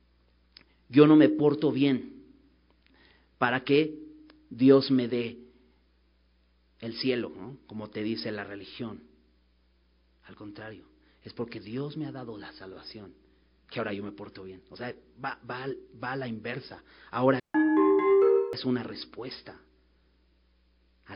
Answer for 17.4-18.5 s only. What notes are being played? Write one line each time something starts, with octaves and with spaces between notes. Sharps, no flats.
D#4
G4
G4
A#4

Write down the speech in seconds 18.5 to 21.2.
es una respuesta a